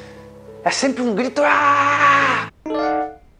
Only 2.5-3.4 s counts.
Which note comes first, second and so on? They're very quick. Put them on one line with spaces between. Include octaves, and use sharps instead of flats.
D#4 A4 D5 F5 F#5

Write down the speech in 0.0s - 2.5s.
É sempre um grito, ah,